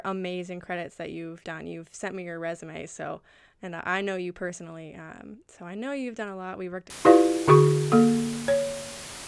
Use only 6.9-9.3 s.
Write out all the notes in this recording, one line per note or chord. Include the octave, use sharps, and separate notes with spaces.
E4 F4 G4 B4 D5 F5
D3 F#4 G#4 C#6
A#3 A4
C#5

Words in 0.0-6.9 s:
amazing credits that you've done? You've sent me your resume, so and I know you personally, um, so I know you've done a lot. We worked